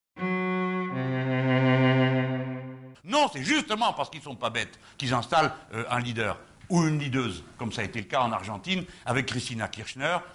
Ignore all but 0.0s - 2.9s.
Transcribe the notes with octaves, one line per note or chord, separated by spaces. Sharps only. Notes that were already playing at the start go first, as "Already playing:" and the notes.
F#3
C3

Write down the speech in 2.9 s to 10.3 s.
Non, c'est justement parce qu'ils ne sont pas bêtes qu'ils installent euh, un leader ou une leaduse, comme ça a été le cas en Argentine avec Christina Kirchner,